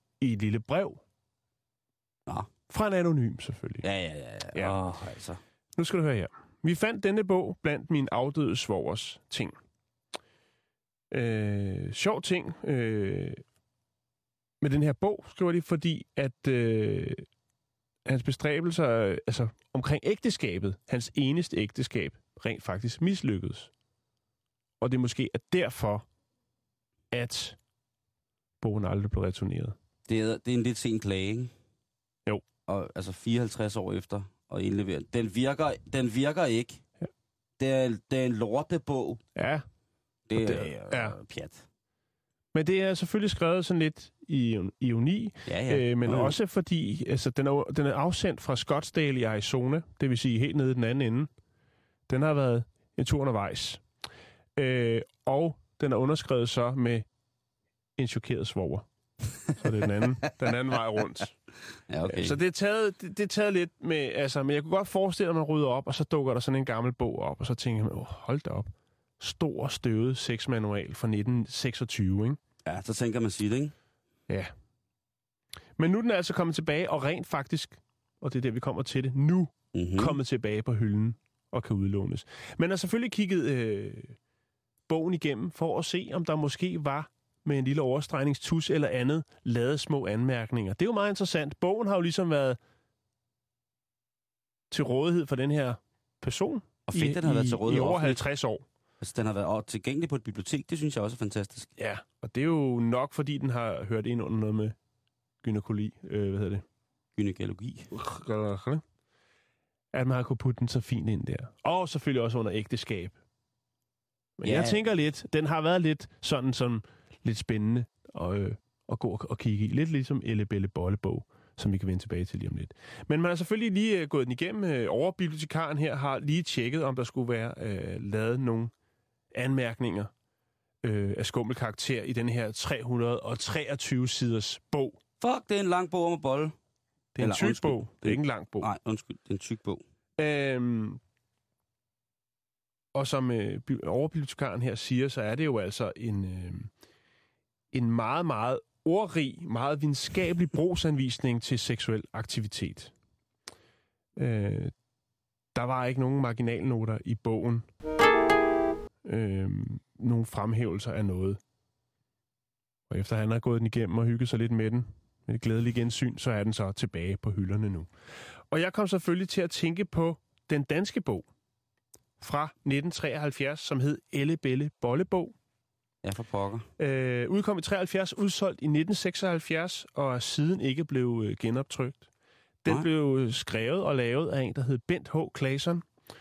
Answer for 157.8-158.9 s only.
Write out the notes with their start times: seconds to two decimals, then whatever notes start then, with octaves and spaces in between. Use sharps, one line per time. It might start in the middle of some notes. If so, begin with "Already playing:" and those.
157.84 D#4 A#4
157.99 A#3 G#4 A4
158.13 E4 G4
158.30 G#4